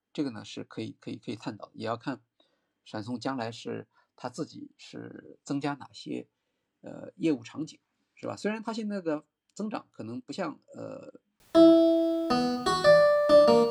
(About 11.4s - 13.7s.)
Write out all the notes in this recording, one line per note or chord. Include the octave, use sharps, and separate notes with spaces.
E4
B3
F#4
D5
D4
A#3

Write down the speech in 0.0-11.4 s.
这个呢是可以可以可以探讨，也要看闪送将来是他自己是增加哪些呃业务场景，是吧？虽然他现在的增长可能不像呃